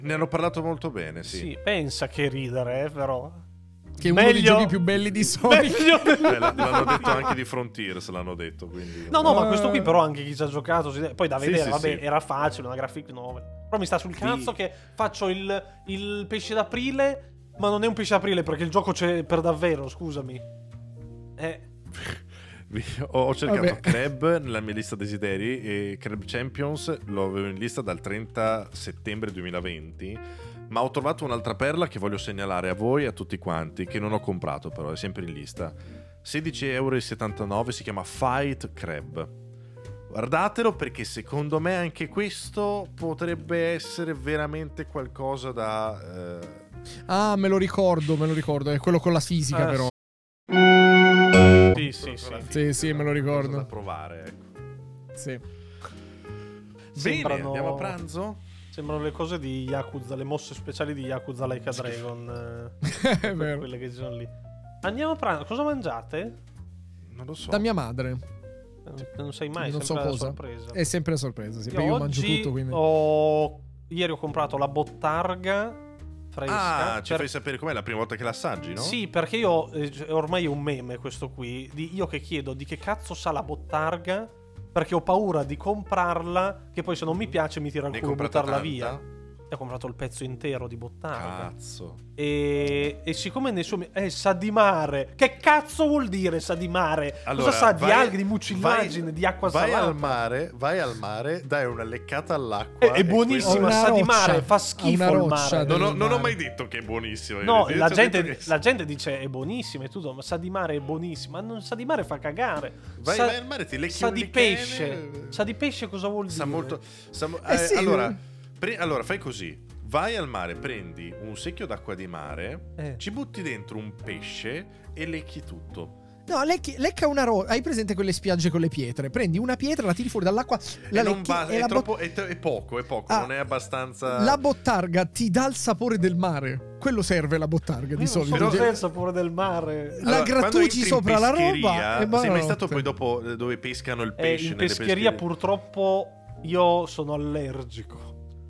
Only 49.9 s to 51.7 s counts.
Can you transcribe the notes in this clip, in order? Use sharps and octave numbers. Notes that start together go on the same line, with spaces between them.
F#3 F#5
F#2 C#6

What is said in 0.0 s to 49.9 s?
Ne hanno parlato molto bene, sì. Sì, pensa che ridere, eh, però. Che è uno dei Meglio- giochi più belli di Sonic. Meglio Eh, l- l'hanno detto anche di Frontiers, l'hanno detto. Quindi... No, no, ma Eh. questo qui però anche chi ci ha giocato, poi da vedere, sì, vabbè, sì. era facile, una graphic novel. Però mi sta sul cazzo che faccio il, il pesce d'aprile, ma non è un pesce d'aprile perché il gioco c'è per davvero, scusami. Eh, ho cercato Vabbè. Crab nella mia lista desideri e Crab Champions lo avevo in lista dal 30 settembre 2020. Ma ho trovato un'altra perla che voglio segnalare a voi e a tutti quanti, che non ho comprato però, è sempre in lista. 16,79 euro, si chiama Fight Crab. Guardatelo perché secondo me anche questo potrebbe essere veramente qualcosa da... eh, ah, me lo ricordo, me lo ricordo, è quello con la fisica Ah, però.